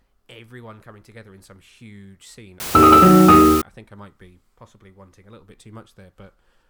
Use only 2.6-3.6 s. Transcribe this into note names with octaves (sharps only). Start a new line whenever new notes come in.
D#2 E6
D#6
E6
D#3 F#3
D#2 D#6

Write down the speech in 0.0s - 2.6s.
everyone coming together in some huge scene.